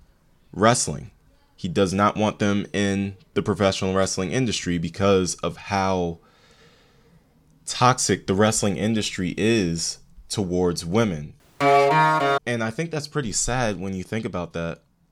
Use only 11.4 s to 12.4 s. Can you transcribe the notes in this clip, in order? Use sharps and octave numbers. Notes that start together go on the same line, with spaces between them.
C#3
D#3
C#3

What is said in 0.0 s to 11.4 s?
wrestling. He does not want them in the professional wrestling industry because of how toxic the wrestling industry is towards women.